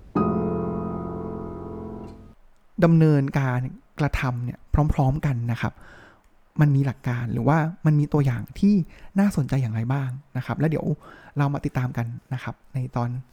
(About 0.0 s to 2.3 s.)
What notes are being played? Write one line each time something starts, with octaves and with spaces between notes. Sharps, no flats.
F1 A2 F3 G#3 F#4 D#6